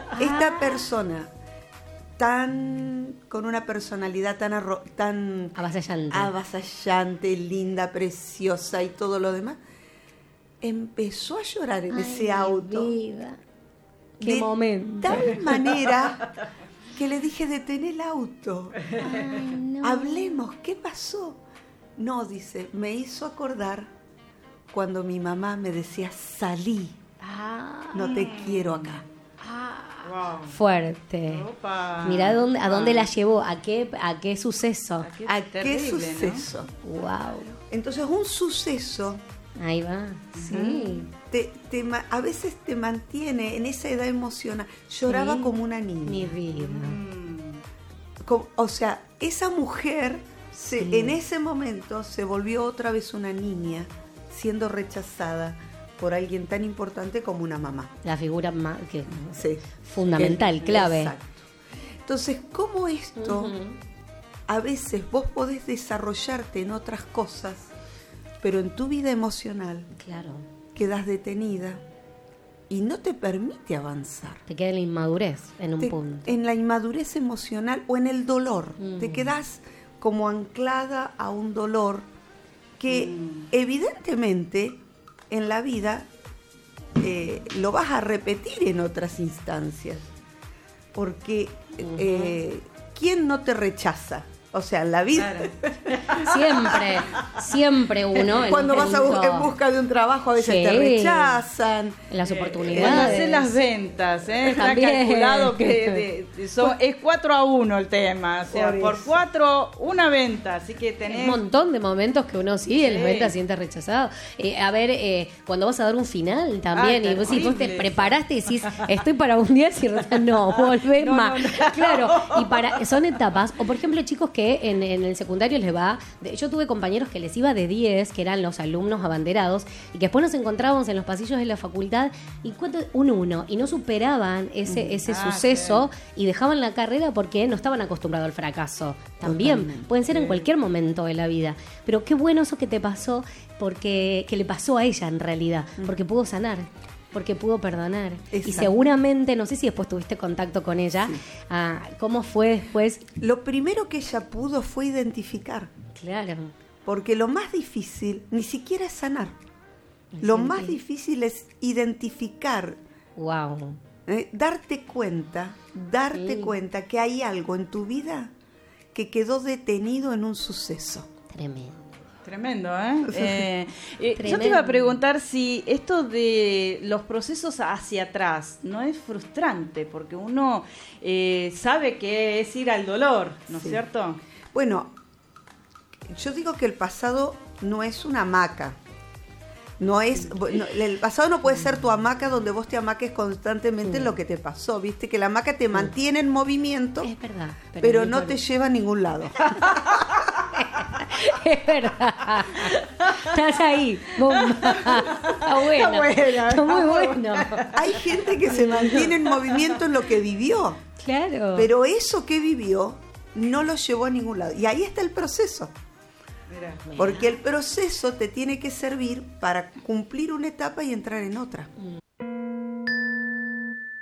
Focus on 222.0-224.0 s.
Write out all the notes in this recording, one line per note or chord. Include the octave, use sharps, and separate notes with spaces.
A#3 B4
A6